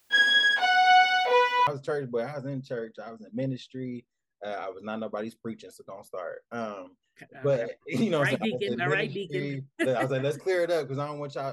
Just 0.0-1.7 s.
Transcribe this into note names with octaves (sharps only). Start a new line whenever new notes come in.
G#6
F#5
B4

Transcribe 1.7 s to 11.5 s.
I was a church boy. I was in church. I was in ministry. Uh, I was not nobody's preaching, so don't start. Um, but you know, right, Deacon, all right, Deacon. I was like, let's clear it up because I don't want y'all.